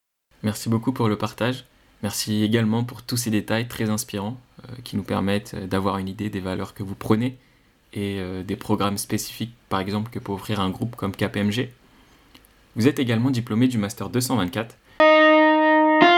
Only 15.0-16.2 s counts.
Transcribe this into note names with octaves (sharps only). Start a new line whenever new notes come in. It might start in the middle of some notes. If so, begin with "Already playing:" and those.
Already playing: D#4
F4